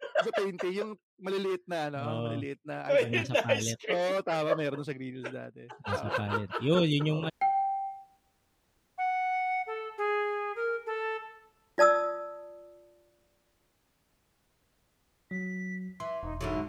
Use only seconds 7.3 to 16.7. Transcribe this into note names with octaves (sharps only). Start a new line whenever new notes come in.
G5
F#5
A4
G#4
A#4
A4
F4 D5 A5 D#6 E6
F#3 B6
E3 E5 C6
E1 D#4
G#2 D3 F#3 E4